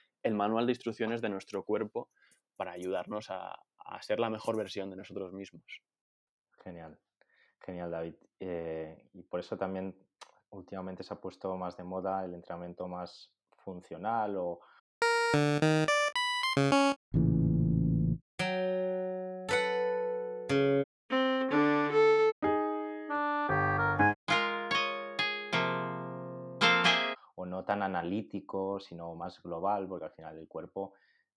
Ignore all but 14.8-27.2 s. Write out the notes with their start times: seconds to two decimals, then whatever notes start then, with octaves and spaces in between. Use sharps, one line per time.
15.02 A#4
15.34 D3
15.62 D#3
15.88 D5
16.16 B5
16.43 C6
16.57 C#3
16.72 C#4
17.14 A1 A#2 C#3 E3
18.39 F#3 G5
19.49 A4 B4 F#5
20.49 C#3
21.10 C4
21.51 D3 D4
21.92 A4
22.42 D#4 G#4
23.10 D4
23.49 G1 G4
23.78 A#4
23.99 G#2 G#5
24.28 G#3 F4 A#4
24.71 C#5 D#5
25.19 G#4
25.53 C3 F3 A#3
26.61 F3 A#3 C4 A4 C5 F5
26.84 A#3 G4 G#4 D#5 E5 G#5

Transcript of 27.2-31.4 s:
o no tan analítico, sino más global, porque al final el cuerpo